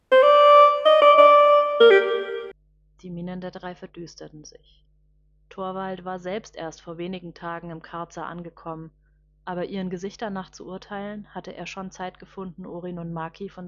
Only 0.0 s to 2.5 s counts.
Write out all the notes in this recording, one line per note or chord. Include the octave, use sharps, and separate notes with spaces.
C5
D5
D#5
D5
D5
A#4
G4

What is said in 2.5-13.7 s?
Die Mienen der drei verdüsterten sich. Torwald war selbst erst vor wenigen Tagen im Karzer angekommen, aber ihren Gesichtern nach zu urteilen, hatte er schon Zeit gefunden, Orin und Maki von